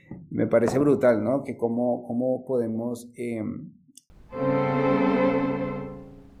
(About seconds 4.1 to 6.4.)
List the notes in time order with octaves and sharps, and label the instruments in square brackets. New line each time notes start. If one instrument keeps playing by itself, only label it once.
[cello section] C#3 G3 B3 C4 A4 C5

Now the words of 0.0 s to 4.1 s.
me parece brutal, ¿no? Que cómo, cómo podemos, em,